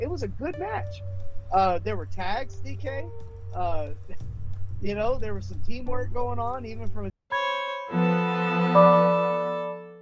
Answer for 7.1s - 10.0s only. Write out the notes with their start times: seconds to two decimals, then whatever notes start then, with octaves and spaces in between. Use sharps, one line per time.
7.32 C5 C#5 B5 G#6
7.90 F3 B3 A4 A5
8.75 D5 B5 D6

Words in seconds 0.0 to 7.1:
it was a good match. Uh, there were tags, DK. Uh, you know, there was some teamwork going on, even from a